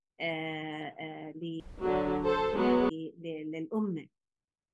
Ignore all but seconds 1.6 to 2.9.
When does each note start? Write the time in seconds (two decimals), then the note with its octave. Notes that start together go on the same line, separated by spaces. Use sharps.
1.81 D3 F#3
2.25 A4 C5
2.55 F#3 G#3 B3